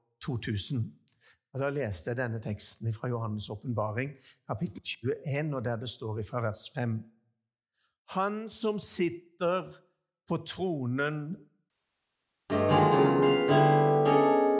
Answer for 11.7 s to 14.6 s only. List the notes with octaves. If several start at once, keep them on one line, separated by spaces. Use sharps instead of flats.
G2 A3 D#5
D#3 F#3 G#3 A#3 F4 G#4
E2 C#3 F#3 F4
B4 C5 F5
D3 G3 B3 E4 C5
C#4 D4 G#4 A4 C#5 D#5